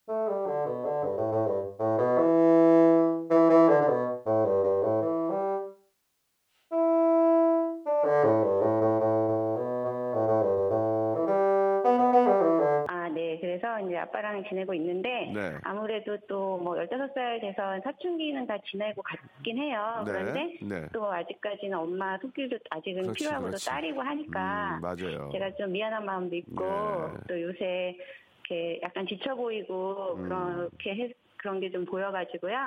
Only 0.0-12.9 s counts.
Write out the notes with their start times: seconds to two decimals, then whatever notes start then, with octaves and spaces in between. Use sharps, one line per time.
0.08 A3
0.28 G3
0.46 D3
0.65 B2
0.84 D3
1.03 G2
1.17 A2
1.32 A2
1.46 G2
1.79 A2
1.98 B2
2.17 E3
3.30 E3
3.49 E3
3.69 D3
3.81 D3
3.87 B2
4.26 A2
4.44 G2
4.63 G2
4.82 A2
5.02 E3
5.30 G3
6.72 E4
7.86 D4
8.05 D3
8.24 A2
8.43 G2
8.61 A2
8.81 A2
9.00 A2
9.28 A2
9.56 B2
9.85 B2
10.14 A2
10.27 A2
10.42 G2
10.56 G2
10.70 A2
11.15 E3
11.27 G3
11.84 B3
11.98 B3
12.13 B3
12.27 G3
12.41 E3
12.59 D3